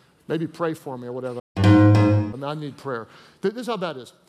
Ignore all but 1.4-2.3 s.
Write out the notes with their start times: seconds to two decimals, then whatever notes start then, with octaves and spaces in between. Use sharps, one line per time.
1.57 G2
1.64 G#2
1.95 G#2